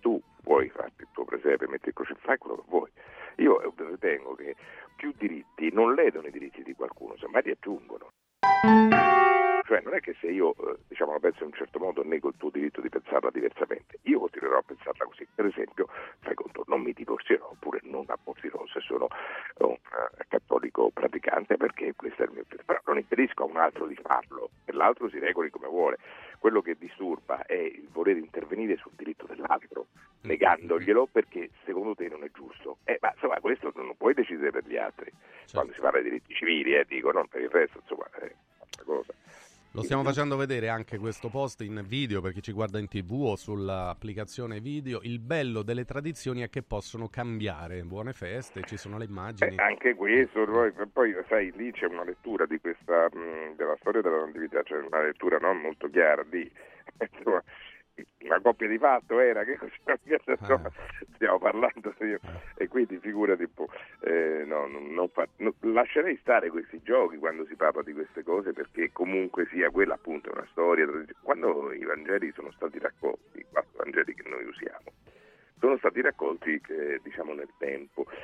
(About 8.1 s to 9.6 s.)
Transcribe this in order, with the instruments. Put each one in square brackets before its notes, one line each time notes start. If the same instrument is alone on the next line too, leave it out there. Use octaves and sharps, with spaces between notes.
[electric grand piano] G5 B5
A3 A5
[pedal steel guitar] F#4 G4 [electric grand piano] F5